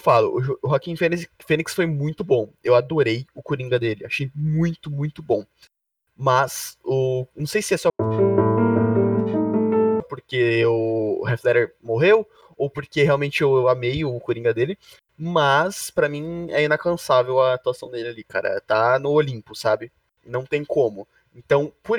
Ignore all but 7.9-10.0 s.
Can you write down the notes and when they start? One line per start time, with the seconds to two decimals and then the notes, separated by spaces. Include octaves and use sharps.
7.99 A2
8.18 G3
8.38 A2
8.58 A#3
8.76 A2
8.95 G3
9.15 A3
9.34 D#4
9.54 A3
9.72 A4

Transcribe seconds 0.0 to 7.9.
falo, o, o Joaquim Fênix, Fênix foi muito bom. Eu adorei o Coringa dele. Achei muito, muito bom. Mas, o, não sei se é só